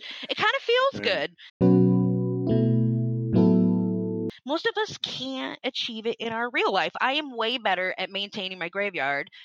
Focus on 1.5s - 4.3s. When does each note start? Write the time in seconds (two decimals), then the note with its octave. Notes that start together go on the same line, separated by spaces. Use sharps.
1.61 B2 F#3 C#4 F#4 B4
2.47 B2 A3 E4
3.33 A2 F#3 B3 E4 A4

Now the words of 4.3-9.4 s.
Most of us can't achieve it in our real life. I am way better at maintaining my graveyard